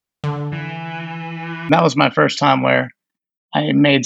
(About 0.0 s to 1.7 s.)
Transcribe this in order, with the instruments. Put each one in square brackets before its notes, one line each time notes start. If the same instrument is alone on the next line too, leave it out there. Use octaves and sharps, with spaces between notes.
[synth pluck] D3
[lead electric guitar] E3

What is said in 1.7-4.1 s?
That was my first time where I made